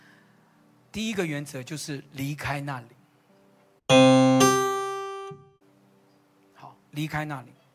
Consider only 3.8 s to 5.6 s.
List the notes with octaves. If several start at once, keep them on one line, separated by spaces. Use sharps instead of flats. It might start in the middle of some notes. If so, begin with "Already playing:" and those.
C3
G4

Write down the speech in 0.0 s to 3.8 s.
第一个原则就是离开那里。